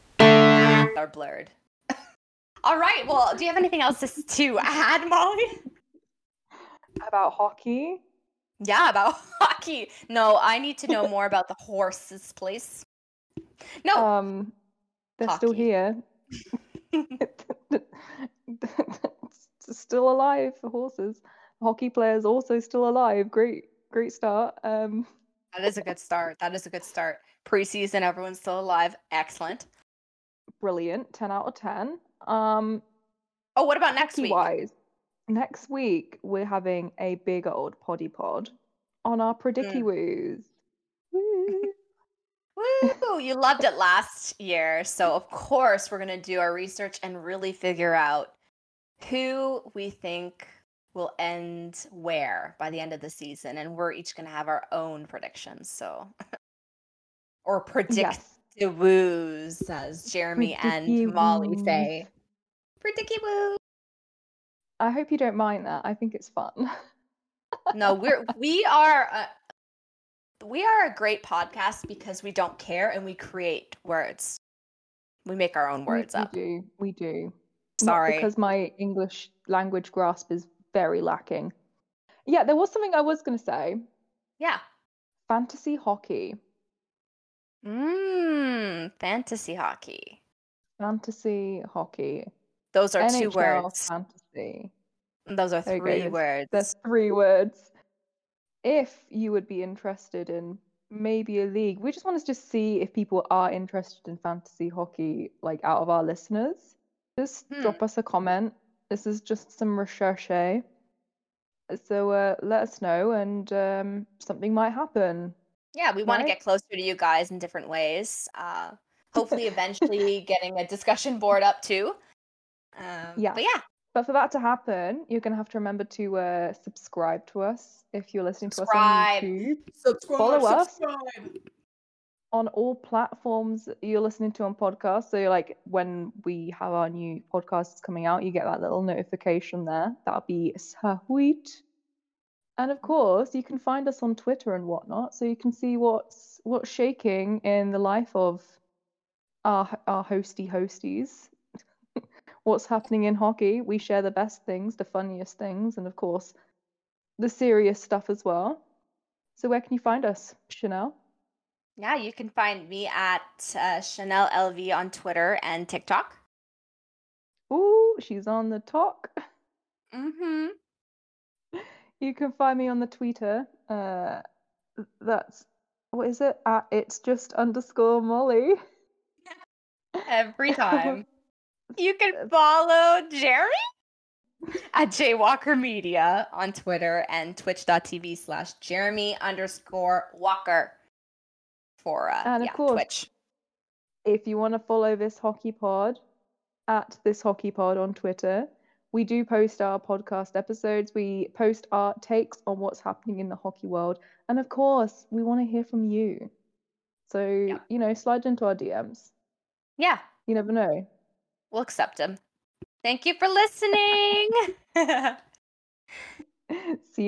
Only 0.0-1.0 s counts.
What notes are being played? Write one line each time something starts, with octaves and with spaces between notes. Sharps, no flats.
D3 A3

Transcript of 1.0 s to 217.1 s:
are blurred. All right. Well, do you have anything else to add, Molly? about hockey. Yeah, about hockey. No, I need to know more about the horses, please. No, Um, they're still here. Still alive for horses. Hockey players also still alive. Great, great start. Um, that is a good start. That is a good start. Preseason, everyone's still alive. Excellent. brilliant. Ten out of ten. Um, Oh, what about next week? wise, next week we're having a big old poddy pod on our Predicky Mm. Woos. Woo. Woo! You loved it last year, so of course we're gonna do our research and really figure out who we think will end where by the end of the season, and we're each gonna have our own predictions. So, or predict Yes. the woos, as Jeremy Predicky and Molly woos. say. Predicky woo. I hope you don't mind that. I think it's fun. No, we're we are a, we are a great podcast because we don't care and we create words. We make our own words we, up. We do. We do. Not Sorry. because my English language grasp is very lacking. Yeah, there was something I was going to say. Yeah. Fantasy hockey. Mmm. Fantasy hockey. Fantasy hockey. Those are two NHL words. fantasy. Those are There you go, three words. There's three words. If you would be interested in maybe a league, we just want to just see if people are interested in fantasy hockey, like out of our listeners. Just Hmm. drop us a comment. This is just some recherche. So uh, let us know, and um, something might happen. yeah, we want to get closer to you guys in different ways. Uh, hopefully, eventually, getting a discussion board up too. Um, Yeah. But yeah, But for that to happen, you're going to have to remember to uh, subscribe to us if you're listening to us on YouTube. subscribe. Follow us. subscribe. on all platforms you're listening to on podcasts. So like when we have our new podcasts coming out, you get that little notification there. That'll be sweet. And of course, you can find us on Twitter and whatnot, so you can see what's what's shaking in the life of our our hosty hosties. What's happening in hockey? We share the best things, the funniest things, and of course, the serious stuff as well. So where can you find us, Chanel? Yeah, you can find me at uh, Chanel LV on Twitter and TikTok. Ooh, she's on the talk. Mm-hmm. You can find me on the Twitter. Uh, that's what is it? At it's just underscore Molly. Every time. You can follow Jeremy at Jaywalker Media on Twitter and twitch.tv slash Jeremy underscore Walker for uh, And of yeah, course- Twitch. If you want to follow this hockey pod at this hockey pod on Twitter, we do post our podcast episodes. We post our takes on what's happening in the hockey world, and of course, we want to hear from you. So Yeah. you know, slide into our DMs. Yeah, You never know. We'll accept him. Thank you for listening. See